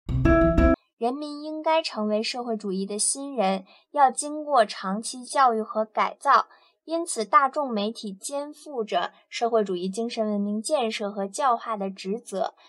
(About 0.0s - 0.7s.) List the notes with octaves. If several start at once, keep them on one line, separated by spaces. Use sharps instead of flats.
C3
D3 E4
E3
C4 E4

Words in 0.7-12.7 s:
人民应该成为社会主义的新人，要经过长期教育和改造。因此，大众媒体肩负着社会主义精神文明建设和教化的职责。